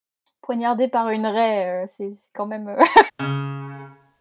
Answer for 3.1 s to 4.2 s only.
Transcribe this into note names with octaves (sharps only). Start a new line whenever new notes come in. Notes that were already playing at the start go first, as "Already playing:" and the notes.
C#3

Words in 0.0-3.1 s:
Poignardé par une raie, euh, c'est quand même. euh,